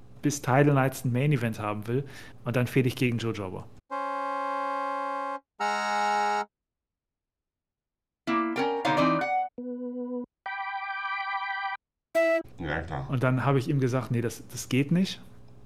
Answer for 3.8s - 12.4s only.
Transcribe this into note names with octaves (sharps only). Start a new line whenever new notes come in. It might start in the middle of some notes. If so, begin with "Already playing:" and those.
C#4 C5
G#3 G#4 F#5 A#5 E6 F6
A#3 E4
C#4 A#4 G5
B2 D3 D#4 C5 C#5 F5
E3 C4 D#4 D5
F#5
B3
G5 B5 D6
E4 E5